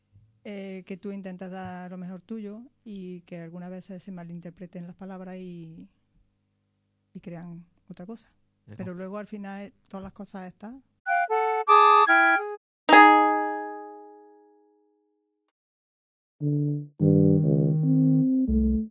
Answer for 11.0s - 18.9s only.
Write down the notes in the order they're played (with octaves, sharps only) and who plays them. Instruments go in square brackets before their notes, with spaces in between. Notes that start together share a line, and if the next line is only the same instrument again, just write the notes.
[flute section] F5 G5 F#6
A4 F#5
G#4 A5 D6 D#6
E4 G5 F6 G#6
G#4
[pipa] D#4 G#4
[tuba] D3
[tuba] G2 [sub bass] D#3
[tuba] C#2
C4
[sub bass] C2 [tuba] A3